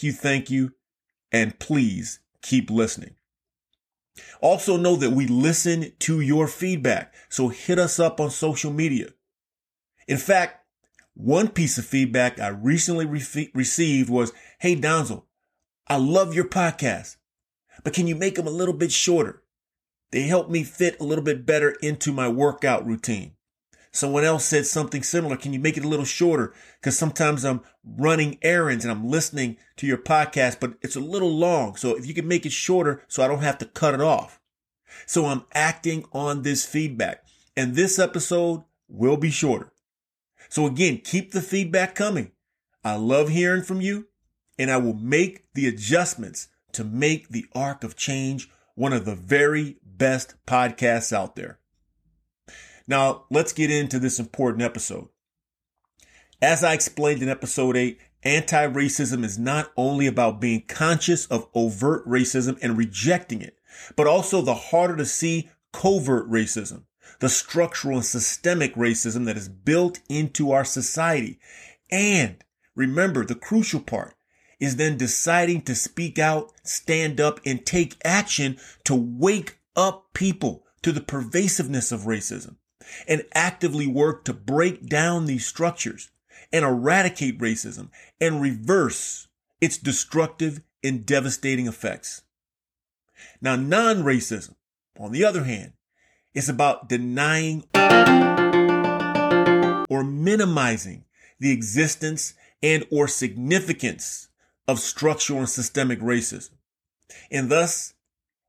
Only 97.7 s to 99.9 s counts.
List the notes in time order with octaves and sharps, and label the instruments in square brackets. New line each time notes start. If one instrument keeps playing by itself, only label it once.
[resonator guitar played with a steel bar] G3 [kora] D4
[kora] F3 [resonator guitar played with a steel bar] A#3
[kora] F3 [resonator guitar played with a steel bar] C4
[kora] D4
F3
F3
D4
D4
D4
D4
F3
F3
G4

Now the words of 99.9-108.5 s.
or minimizing the existence and or significance of structural and systemic racism. And thus,